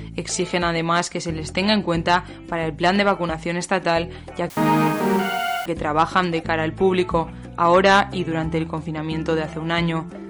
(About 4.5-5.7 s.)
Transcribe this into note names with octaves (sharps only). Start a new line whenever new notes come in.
D#3 G#3 A#3 D#4
F#3 G3 A#3
F5 F#5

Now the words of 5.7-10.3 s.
que trabajan de cara al público ahora y durante el confinamiento de hace un año.